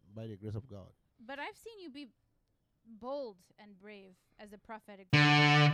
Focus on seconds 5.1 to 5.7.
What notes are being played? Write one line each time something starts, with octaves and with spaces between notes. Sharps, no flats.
D3